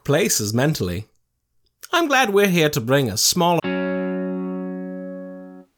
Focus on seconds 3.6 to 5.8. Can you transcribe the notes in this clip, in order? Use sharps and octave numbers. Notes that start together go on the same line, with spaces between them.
F#3 C#4